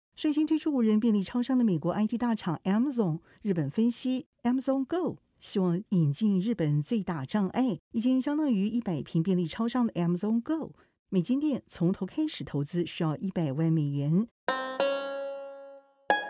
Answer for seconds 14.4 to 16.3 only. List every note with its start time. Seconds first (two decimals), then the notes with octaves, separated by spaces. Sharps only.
14.48 C4
14.80 C#4
16.10 G#5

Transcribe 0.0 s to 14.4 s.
率先推出无人便利超商的美国 IT 大厂 Amazon，日本分析 Amazon Go 希望引进日本最大障碍，已经相当于一百平便利超商的 Amazon Go，每间店从头开始投资需要一百万美元。